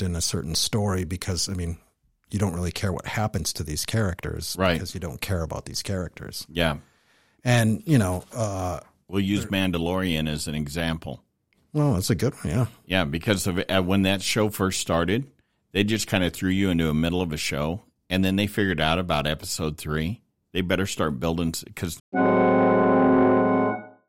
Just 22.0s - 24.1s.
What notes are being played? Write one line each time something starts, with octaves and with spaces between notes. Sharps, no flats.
A2 F#3 G#3 C4 F#5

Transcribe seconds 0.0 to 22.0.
in a certain story because I mean, you don't really care what happens to these characters Right. because you don't care about these characters. Yeah. And, you know, uh We'll use Mandalorian as an example. well, that's a good one, yeah. Yeah, because of uh, when that show first started, they just kind of threw you into the middle of a show, and then they figured out about episode three. They better start building because